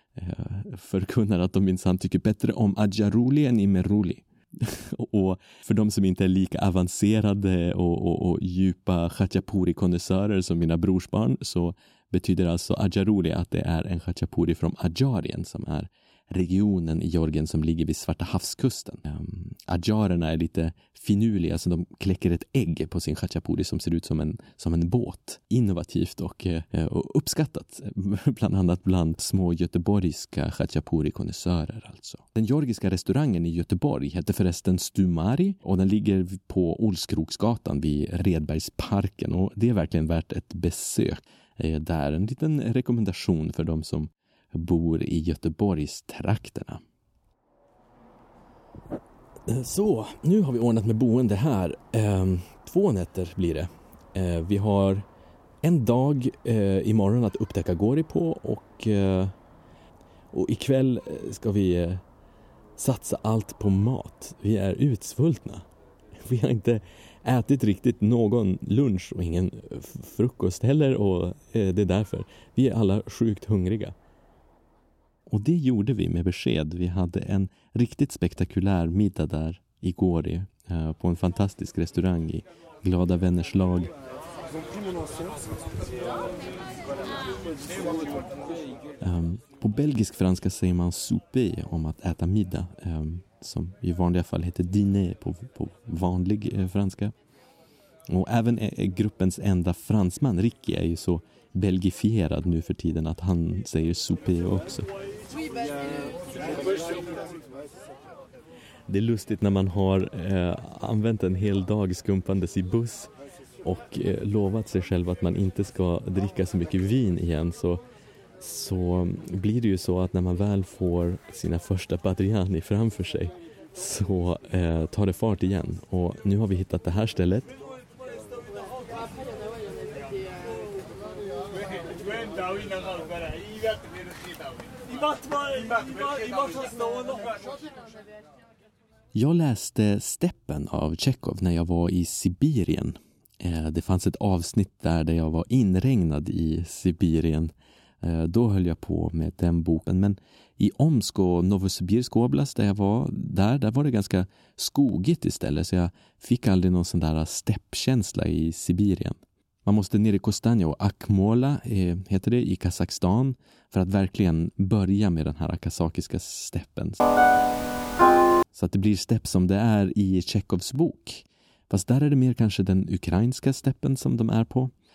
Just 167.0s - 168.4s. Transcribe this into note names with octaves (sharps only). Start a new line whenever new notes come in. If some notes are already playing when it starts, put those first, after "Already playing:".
Already playing: G#3 B3 D4
F#5
G#3 C4 F4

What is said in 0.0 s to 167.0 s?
eh, förkunnar att de minsann tycker bättre om ajaruli än imeruli. och för de som inte är lika avancerade och, och, och djupa khachapuri-konnässörer som mina brorsbarn så betyder alltså Ajaruli att det är en khachapuri från Ajarien som är regionen i Georgien som ligger vid Svarta havskusten. Um, är lite finurliga, så de kläcker ett ägg på sin khachapuri som ser ut som en, som en båt. Innovativt och, eh, och uppskattat, bland annat bland små göteborgska khachapuri-konnässörer alltså. Den georgiska restaurangen i Göteborg heter förresten Stumari och den ligger på Olskroksgatan vid Redbergsparken och det är verkligen värt ett besök eh, där. En liten rekommendation för de som bor i Göteborgstrakterna. Eh, så, nu har vi ordnat med boende här. Ehm, två nätter blir det. Eh, vi har en dag eh, imorgon att upptäcka Gori på och, och ikväll ska vi satsa allt på mat. Vi är utsvultna. Vi har inte ätit riktigt någon lunch och ingen frukost heller och det är därför. Vi är alla sjukt hungriga. Och det gjorde vi med besked. Vi hade en riktigt spektakulär middag där igår eh, på en fantastisk restaurang i Glada vänners lag. Um, på belgisk franska säger man ”soupé” om att äta middag, um, som i vanliga fall heter dîner på, på vanlig eh, franska. Och även eh, eh, gruppens enda fransman, Ricky, är ju så belgifierad nu för tiden att han säger ”soupé” också. Det är lustigt när man har eh, använt en hel dag skumpandes i buss och eh, lovat sig själv att man inte ska dricka så mycket vin igen så, så blir det ju så att när man väl får sina första Badriani framför sig så eh, tar det fart igen och nu har vi hittat det här stället jag läste Steppen av Tjechov när jag var i Sibirien. Eh, det fanns ett avsnitt där, där jag var inregnad i Sibirien. Eh, då höll jag på med den boken. Men i Omsk och Novosibirsk oblast där jag var, där, där var det ganska skogigt istället. Så jag fick aldrig någon sån där steppkänsla i Sibirien. Man måste ner i Kostanja och Akmola, eh, heter det, i Kazakstan för att verkligen börja med den här kazakiska steppen.